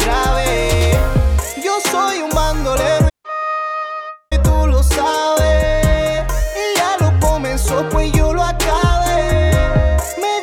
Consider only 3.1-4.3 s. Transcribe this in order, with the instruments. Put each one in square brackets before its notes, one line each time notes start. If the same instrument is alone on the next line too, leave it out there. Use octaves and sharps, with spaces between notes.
[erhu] D#5